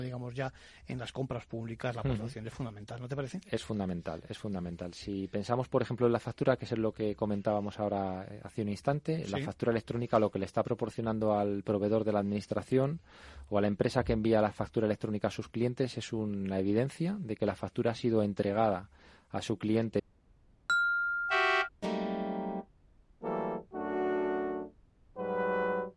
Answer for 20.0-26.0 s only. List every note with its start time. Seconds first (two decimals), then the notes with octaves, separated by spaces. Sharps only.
20.70 F6
21.30 F#4 G4 E5
21.83 F#3 G3 A3 A#3 C4 D#4
23.23 E3 F#3 G3 A3 A#3 A4
23.74 F#2 A3 D4 F#4
25.17 G#2 F#3 G3 F#4 B4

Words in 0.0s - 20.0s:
digamos ya en las compras públicas, la aportación es fundamental, ¿no te parece? Es fundamental, es fundamental. Si pensamos, por ejemplo, en la factura, que es lo que comentábamos ahora eh, hace un instante, la factura electrónica lo que le está proporcionando al proveedor de la administración o a la empresa que envía la factura electrónica a sus clientes es una evidencia de que la factura ha sido entregada a su cliente